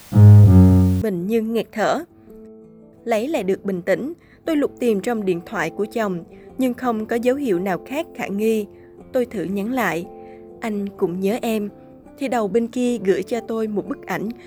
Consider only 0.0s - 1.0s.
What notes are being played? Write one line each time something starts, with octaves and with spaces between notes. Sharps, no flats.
G#2
F#2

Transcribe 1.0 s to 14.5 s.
mình như nghẹt thở. Lấy lại được bình tĩnh, tôi lục tìm trong điện thoại của chồng, nhưng không có dấu hiệu nào khác khả nghi. Tôi thử nhắn lại, anh cũng nhớ em. Thì đầu bên kia gửi cho tôi một bức ảnh